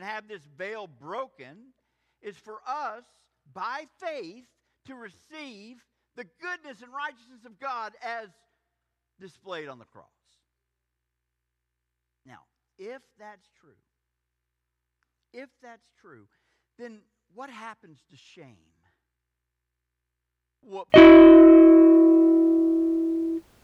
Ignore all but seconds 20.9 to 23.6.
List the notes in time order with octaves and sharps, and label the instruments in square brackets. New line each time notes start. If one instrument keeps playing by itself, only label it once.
[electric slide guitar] E4 F#4 D#5